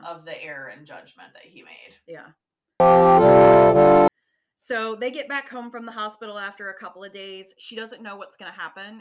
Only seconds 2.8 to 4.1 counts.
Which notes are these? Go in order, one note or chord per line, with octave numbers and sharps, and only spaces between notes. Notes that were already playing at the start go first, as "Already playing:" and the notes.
Already playing: F3 C4 G4
C3 G3 F4 A4
D3 G3 F4 A4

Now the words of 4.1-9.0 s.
So they get back home from the hospital after a couple of days. She doesn't know what's going to happen.